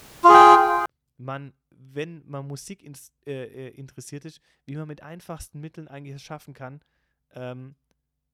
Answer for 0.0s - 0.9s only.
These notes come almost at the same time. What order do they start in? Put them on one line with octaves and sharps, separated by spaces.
F4 G#4 G5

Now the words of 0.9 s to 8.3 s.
man, wenn man Musik ins, äh, äh, interessiert ist, wie man mit einfachsten Mitteln eigentlich es schaffen kann, ähm,